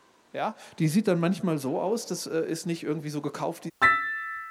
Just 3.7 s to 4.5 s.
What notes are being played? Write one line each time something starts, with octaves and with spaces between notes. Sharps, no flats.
E6 A6 B6